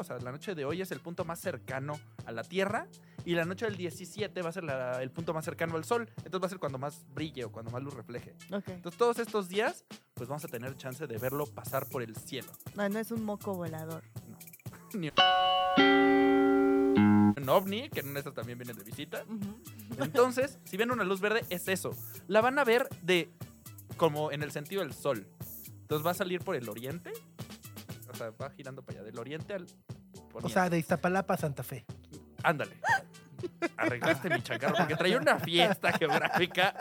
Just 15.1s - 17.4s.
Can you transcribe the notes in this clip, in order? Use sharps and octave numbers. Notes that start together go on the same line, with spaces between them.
C#5 F#5
C#4 G4
G#2